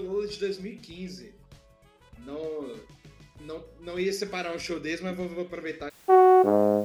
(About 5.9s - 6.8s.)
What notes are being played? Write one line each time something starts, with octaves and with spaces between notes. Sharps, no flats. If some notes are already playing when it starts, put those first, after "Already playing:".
F#4
G#2